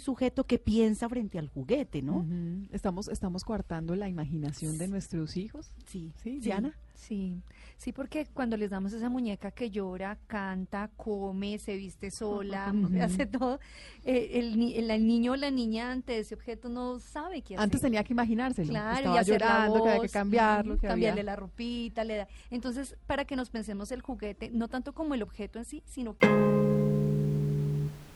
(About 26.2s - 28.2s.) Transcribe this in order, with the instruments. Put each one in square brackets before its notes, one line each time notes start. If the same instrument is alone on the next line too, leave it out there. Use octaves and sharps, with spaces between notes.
[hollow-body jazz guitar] D2 G#3 C5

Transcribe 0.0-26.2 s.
sujeto que piensa frente al juguete, ¿no? Estamos, estamos coartando la imaginación de nuestros hijos. Sí, Sí, Diana. Sí, sí, porque cuando les damos esa muñeca que llora, canta, come, se viste sola, Ujú. hace todo, eh, el, el, el niño o la niña ante ese objeto no sabe qué hacer. Antes tenía que imaginárselo. Claro, Estaba y hacer la llorando, que había que voz, cambiarlo. que cambiarle había- la ropita, le da. Entonces, para que nos pensemos el juguete, no tanto como el objeto en sí, sino